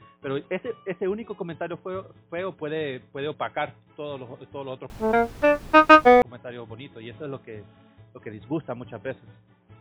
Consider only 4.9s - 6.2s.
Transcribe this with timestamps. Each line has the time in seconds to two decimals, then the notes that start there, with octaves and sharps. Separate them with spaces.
5.01 A3
5.13 A#3
5.43 D4
5.74 D#4
5.90 D#4
6.05 B3